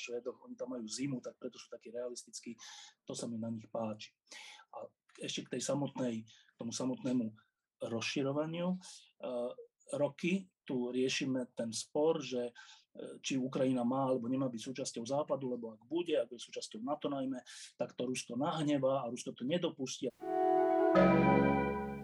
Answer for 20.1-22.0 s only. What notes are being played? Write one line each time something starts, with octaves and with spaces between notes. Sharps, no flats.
E4 F#4 G#4
C#2 F#3 B4 C#5 D#5 G5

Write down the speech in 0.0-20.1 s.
Švédoch, oni tam majú zimu, tak preto sú takí realistickí, to sa mi na nich páči. A ešte k tej samotnej, tomu samotnému rozširovaniu. Roky tu riešime ten spor, že či Ukrajina má alebo nemá byť súčasťou Západu, lebo ak bude, ak bude súčasťou NATO najmä, tak to Rusko nahneva a Rusko to nedopustí